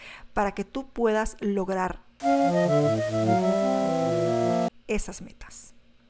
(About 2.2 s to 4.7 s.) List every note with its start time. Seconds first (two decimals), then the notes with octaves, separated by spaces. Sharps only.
2.24 C#4 F5
2.39 F3 F5
2.54 D#5
2.63 D3 E5
2.83 A2 E5
2.98 A2 D#5
3.12 E5
3.22 F#3
3.27 F5
3.42 G3 E5
3.61 C4
3.81 E3
4.01 A#2
4.21 A#3
4.41 F3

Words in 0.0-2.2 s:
para que tú puedas lograr